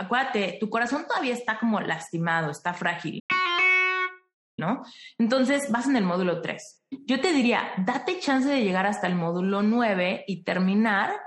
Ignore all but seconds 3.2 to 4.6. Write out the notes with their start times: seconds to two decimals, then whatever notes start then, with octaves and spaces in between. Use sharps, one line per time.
3.31 F#4
3.45 F4
3.58 F#4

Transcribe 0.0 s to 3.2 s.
Acuérdate, tu corazón todavía está como lastimado, está frágil,